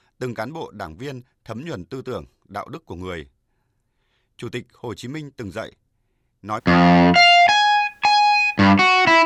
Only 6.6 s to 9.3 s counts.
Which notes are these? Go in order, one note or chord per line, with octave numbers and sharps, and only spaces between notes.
F2
F5
G#5
G#5
G2
F#4
E4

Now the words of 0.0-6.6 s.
từng cán bộ đảng viên thấm nhuần tư tưởng, đạo đức của người. Chủ tịch Hồ Chí Minh từng dạy, nói